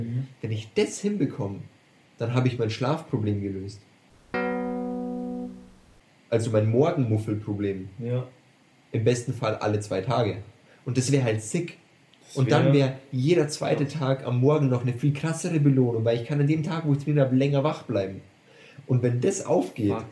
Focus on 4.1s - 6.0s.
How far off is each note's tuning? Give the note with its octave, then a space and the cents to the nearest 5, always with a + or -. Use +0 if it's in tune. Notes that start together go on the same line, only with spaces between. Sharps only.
F#3 +25 B3 +0